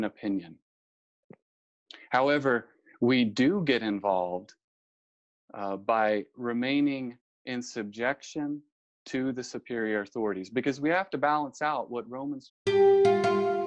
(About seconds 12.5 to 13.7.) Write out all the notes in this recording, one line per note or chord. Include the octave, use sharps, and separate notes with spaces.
G4
F4
F4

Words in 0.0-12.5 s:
opinion. However, we do get involved uh, by remaining in subjection to the superior authorities because we have to balance out what Romans